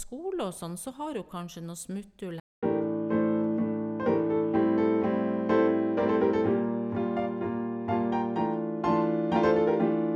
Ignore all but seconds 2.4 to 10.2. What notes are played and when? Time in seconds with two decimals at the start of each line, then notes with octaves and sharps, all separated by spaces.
2.63 A2 E3 A3 D4 G4 A#4
3.10 A2 E3 A3 D4 A4 C5
3.58 A2 E3 A3 D4
4.00 C5
4.06 A2 E3 A3 D4 G4 A#4
4.30 A4
4.53 A2 G3 C4 E4 G4
4.78 A4
5.01 A2 G3 C4 E4
5.49 A2 G3 C4 E4 A4 C5
5.97 A2 G3 C4 E4 A#4 D5
6.09 A4 C5
6.21 G4 A#4
6.33 A4
6.45 A#2 G3 A#3 F4 G4
6.92 A#2 G3 A#3 F4
7.16 D5 F5
7.41 A#2 G3 A#3 F4
7.88 A#2 G3 A#3 F4 F5 A5
8.12 G5 A#5
8.36 E3 A3 D4 F4 G5 A#5
8.84 E3 A3 D4 F4 A5 C6
9.32 E3 A3 D4 F4 G5 A#5
9.43 A4 C5
9.56 A4
9.67 G4 A#4
9.79 E3 A3 D4 F4 G4